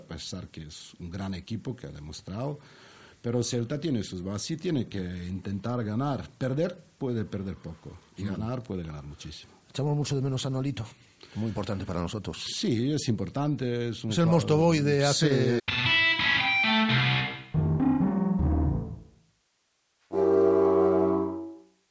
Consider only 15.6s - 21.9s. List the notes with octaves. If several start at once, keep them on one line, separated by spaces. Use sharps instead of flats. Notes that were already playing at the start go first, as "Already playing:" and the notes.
B2 A5
E4
C#4 E4
G5
A3
C2
F2 D#3
C4 D4
F3 G3
D#2 C#3
A1
F#2 E4 G4